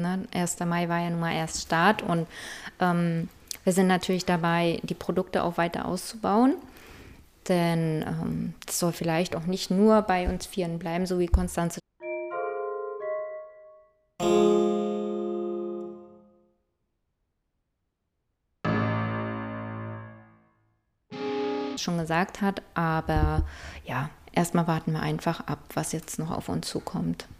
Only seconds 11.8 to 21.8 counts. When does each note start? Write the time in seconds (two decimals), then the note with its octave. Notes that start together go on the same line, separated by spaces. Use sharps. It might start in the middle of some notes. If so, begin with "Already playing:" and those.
12.00 F4 D#5 D7
12.30 G#4 A4 C5 F5 C6 F6
13.00 G4 D#5 C#6 B6
14.20 F3 G#3
18.65 A1
21.13 C4 D4 G#4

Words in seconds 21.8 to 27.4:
schon gesagt hat. Aber ja, erstmal warten wir einfach ab, was jetzt noch auf uns zukommt.